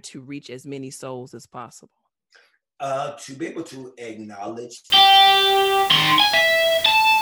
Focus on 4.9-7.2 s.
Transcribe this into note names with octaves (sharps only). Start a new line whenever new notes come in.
G4
D#3 C6
G#5
E5
A5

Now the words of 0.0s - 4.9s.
to reach as many souls as possible? Uh, to be able to acknowledge